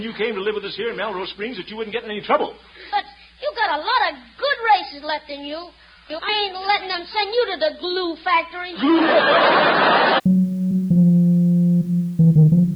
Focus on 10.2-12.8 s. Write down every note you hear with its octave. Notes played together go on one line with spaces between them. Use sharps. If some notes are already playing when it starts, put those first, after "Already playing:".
F#3
F3
E3
D#3
F3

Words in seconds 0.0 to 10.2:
you came to live with us here in Melrose Springs that you wouldn't get in any trouble. But you've got a lot of good races left in you. You ain't letting them send you to the glue factory. Glue?